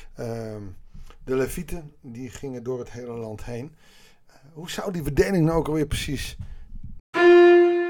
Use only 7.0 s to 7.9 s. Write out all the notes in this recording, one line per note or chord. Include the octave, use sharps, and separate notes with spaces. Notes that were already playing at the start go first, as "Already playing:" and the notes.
F4